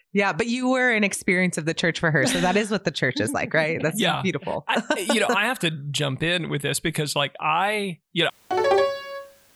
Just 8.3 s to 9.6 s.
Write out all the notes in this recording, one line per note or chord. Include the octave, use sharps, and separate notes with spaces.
F#4
A4
C#5
G4
C#5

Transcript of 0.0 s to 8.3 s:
Yeah, but you were an experience of the church for her, so that is what the church is like, right? That's Yeah. beautiful. I, you know, I have to jump in with this because, like, I, you know,